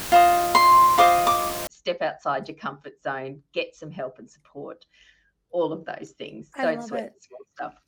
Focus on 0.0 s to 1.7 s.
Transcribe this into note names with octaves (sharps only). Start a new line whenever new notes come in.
F4 C5 D#5
C6
F4 C5 D#5 D6
D6